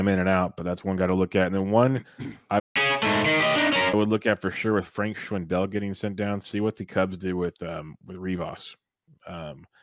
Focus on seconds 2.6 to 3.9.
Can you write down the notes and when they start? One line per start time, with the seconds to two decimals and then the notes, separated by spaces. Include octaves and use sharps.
2.76 C#4 G#4
3.03 G#2 A3
3.26 D#3
3.40 G4 D#5
3.56 D4 D#4
3.73 C#4 A#4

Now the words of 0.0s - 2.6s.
him in and out, but that's one guy to look at. And then one I